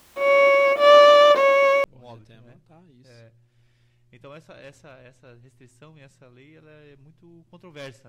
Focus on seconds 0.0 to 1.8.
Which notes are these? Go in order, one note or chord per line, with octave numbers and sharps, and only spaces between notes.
C#5
D5
C#5